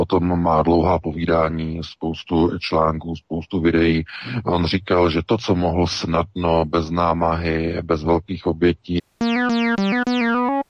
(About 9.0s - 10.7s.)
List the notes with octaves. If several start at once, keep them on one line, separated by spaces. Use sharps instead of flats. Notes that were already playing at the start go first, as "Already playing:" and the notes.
A#3
B3
A#3
G3
B3
B3
A#3
B3
C#4